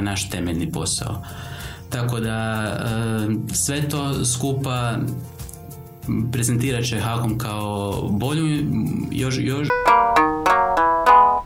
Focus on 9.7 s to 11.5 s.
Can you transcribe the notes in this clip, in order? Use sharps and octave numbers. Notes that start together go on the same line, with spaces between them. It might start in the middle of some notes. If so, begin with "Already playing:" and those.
Already playing: B4
G3 A#3
D#3
F#3 A#3
E3
G#3 B3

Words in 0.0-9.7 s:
naš temeljni posao. Tako da e, sve to skupa prezentirat će HAKOM kao bolju, još, još,